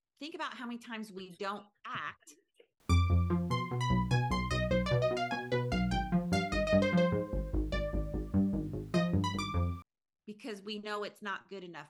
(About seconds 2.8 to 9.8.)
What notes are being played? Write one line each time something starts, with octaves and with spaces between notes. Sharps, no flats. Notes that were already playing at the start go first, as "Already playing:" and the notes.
F2 D6
F2
F3
B2 C6
B2
B5
B1
B2 G#5
B1 C6
B1 D#5
B1 C5
D5
B2
D#5
B2
F5
B2 G#5
B2 B4
B1 F5
G#1 G5
F3
G2 F5
G#1 D#5
D#5
G2
C5
F3 C5
G#2
G#1
G#1
G#1 D5
G#1
G#1
G2
G#1
G#1
F3 D#5
G2
B5
G#1 D6
F2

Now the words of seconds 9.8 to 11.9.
because we know it's not good enough.